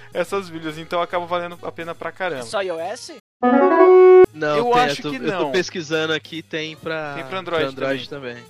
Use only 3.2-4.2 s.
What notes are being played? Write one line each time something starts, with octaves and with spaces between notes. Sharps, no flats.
B3
C#4
F#4
E4
F#4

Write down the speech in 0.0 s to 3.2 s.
essas bíblias, então acaba valendo a pena pra caramba. Só iOS?